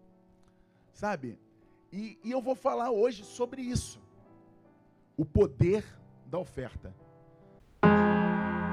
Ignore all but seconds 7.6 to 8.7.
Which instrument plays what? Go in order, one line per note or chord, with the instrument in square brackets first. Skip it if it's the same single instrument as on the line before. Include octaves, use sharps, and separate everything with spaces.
[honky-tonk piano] F2 [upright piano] G#3